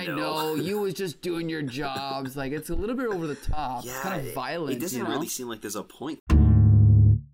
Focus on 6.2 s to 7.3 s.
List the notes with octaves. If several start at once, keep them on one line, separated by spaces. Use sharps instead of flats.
D2 G#2